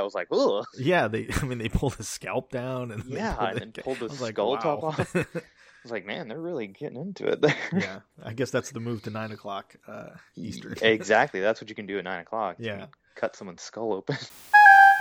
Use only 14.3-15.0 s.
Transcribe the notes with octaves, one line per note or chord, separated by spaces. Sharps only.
G#5
G5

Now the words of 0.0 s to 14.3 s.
I was like, ugh. Yeah, they. I mean, they pulled his scalp down, and Yeah, pulled and pulled the I like, skull top wow. off. I was like, man, they're really getting into it there. yeah, I guess that's the move to nine o'clock uh, Eastern. exactly. That's what you can do at nine o'clock. Yeah. Cut someone's skull open.